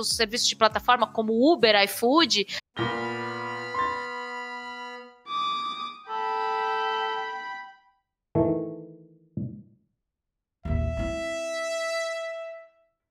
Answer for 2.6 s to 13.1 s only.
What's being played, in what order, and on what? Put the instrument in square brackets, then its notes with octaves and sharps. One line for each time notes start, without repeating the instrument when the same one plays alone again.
[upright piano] A#2 A#6 G7 [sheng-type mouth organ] B3 B5 F6
[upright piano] C6 A6
[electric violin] D6 D#6
[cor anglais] A4 [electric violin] G5 B5
[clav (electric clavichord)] D#3 E3 A3
[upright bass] A1 D#2 [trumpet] E5
[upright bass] C4 E4